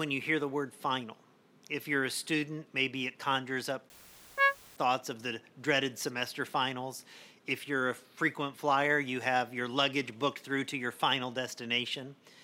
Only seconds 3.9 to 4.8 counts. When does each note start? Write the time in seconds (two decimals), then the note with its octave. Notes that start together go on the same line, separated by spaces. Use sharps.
4.39 C#5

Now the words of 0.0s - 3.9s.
when you hear the word final? If you're a student, maybe it conjures up